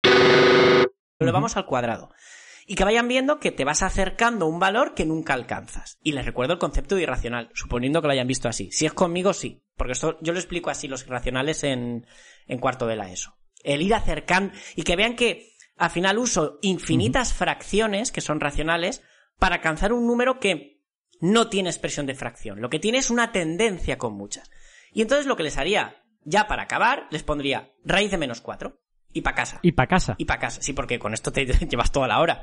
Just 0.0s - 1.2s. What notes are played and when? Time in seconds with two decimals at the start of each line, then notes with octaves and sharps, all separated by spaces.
0.05 F#4 G4 B4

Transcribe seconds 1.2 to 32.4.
elevamos al cuadrado. Y que vayan viendo que te vas acercando a un valor que nunca alcanzas. Y les recuerdo el concepto de irracional, suponiendo que lo hayan visto así. Si es conmigo, sí. Porque esto yo lo explico así, los irracionales en, en cuarto de la ESO. El ir acercando y que vean que al final uso infinitas fracciones que son racionales para alcanzar un número que no tiene expresión de fracción. Lo que tiene es una tendencia con muchas. Y entonces lo que les haría, ya para acabar, les pondría raíz de menos 4 y para casa. Y para casa. Y para casa. Sí, porque con esto te llevas toda la hora.